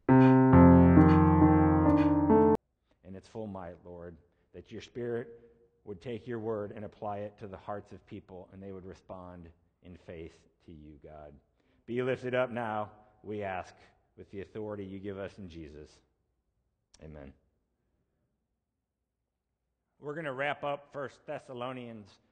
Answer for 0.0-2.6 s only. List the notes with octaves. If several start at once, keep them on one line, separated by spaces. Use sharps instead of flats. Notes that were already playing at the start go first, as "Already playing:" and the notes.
C3
F2
D#3
D#3
D4
A3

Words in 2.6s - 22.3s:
and its full might, Lord, that your spirit would take your word and apply it to the hearts of people, and they would respond in faith to you, God. Be lifted up now, we ask, with the authority you give us in Jesus. Amen. We're going to wrap up First Thessalonians